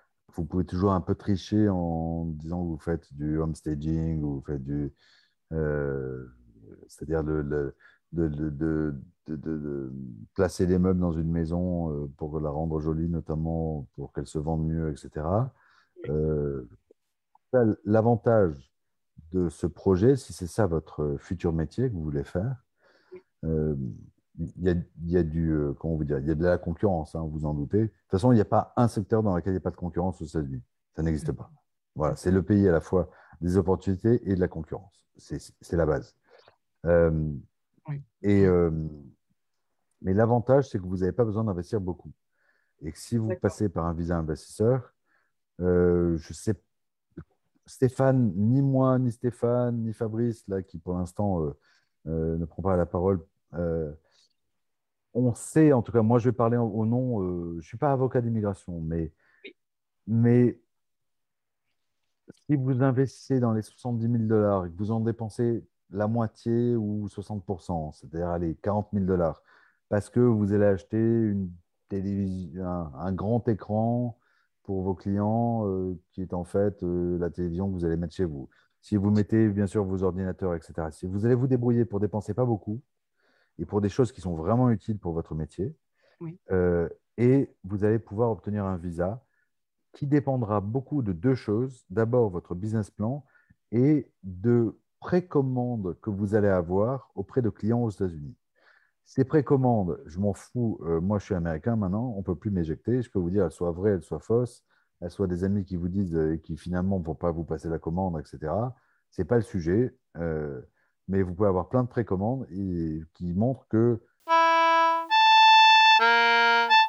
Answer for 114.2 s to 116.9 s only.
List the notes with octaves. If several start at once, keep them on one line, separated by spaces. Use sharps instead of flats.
E4
A5
A#3
A5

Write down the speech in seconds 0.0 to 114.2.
vous pouvez toujours un peu tricher en disant que vous faites du homestaging ou vous faites du. Euh, c'est-à-dire de, de, placer des meubles dans une maison euh, pour la rendre jolie, notamment pour qu'elle se vende mieux, etc. Euh, l'avantage de ce projet, si c'est ça votre futur métier que vous voulez faire, il y a, il y a du, euh, comment vous dire, il y a de la concurrence, hein, vous en doutez. De toute façon, il n'y a pas un secteur dans lequel il n'y a pas de concurrence aux États-Unis. Ça n'existe pas. Voilà, c'est le pays à la fois des opportunités et de la concurrence. C'est la base. Euh, et, euh, mais l'avantage, c'est que vous n'avez pas besoin d'investir beaucoup. Et que si vous passez par un visa investisseur, je sais, Stéphane, ni moi, ni Stéphane, ni Fabrice, là, qui pour l'instant ne prend pas la parole, on sait, en tout cas, moi je vais parler au nom, euh, je ne suis pas avocat d'immigration, mais, mais si vous investissez dans les 70 000 dollars et que vous en dépensez la moitié ou 60%, c'est-à-dire allez, 40 000 dollars, parce que vous allez acheter une télévision, un, grand écran pour vos clients, euh, qui est en fait euh, la télévision que vous allez mettre chez vous. Si vous mettez bien sûr vos ordinateurs, etc., si vous allez vous débrouiller pour dépenser pas beaucoup, et pour des choses qui sont vraiment utiles pour votre métier. Euh, et vous allez pouvoir obtenir un visa qui dépendra beaucoup de deux choses. D'abord, votre business plan et de précommandes que vous allez avoir auprès de clients aux États-Unis. Ces précommandes, je m'en fous, euh, moi je suis américain maintenant, on ne peut plus m'éjecter, je peux vous dire, elles soient vraies, elles soient fausses, elles soient des amis qui vous disent euh, et qui finalement ne vont pas vous passer la commande, etc. Ce n'est pas le sujet mais vous pouvez avoir plein de précommandes qui montrent que